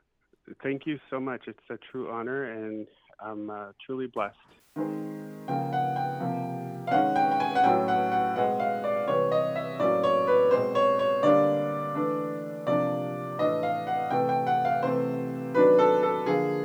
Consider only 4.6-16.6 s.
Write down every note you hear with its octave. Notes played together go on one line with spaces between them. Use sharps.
D#3 G#3 C4
C#3 F3 A#3 G5
F#5
G5
C3 F3 A#3
F5
D#3 G#3 C#4 F#5
G5
G5
G#5
F#5
A2 F#3 A3 C#4 G5
F#5
F#5
B2 G#3 C4 F#5
F5
D5
C3 E3 G3 C4 C#5
D#5
E5
A2 F#3 A#3 C#4 D5
C#5
B4
B2 G#3 C4 C5
C#5
C#5
D3 G3 A#3 D4 D5
E3 A3 D4
C3 F3 A#3 D4 D5
A2 E3 A3 D4 D#5
F5
F#5
C3 E3 A3 G5
G5
F#5
F5
C3 E3 A3 C4 C5
D#3 F#3 B3 D4 B4
A4
A4
D3 F3 A#3 G#4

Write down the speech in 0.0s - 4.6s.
Thank you so much. It's a true honor, and I'm uh, truly blessed.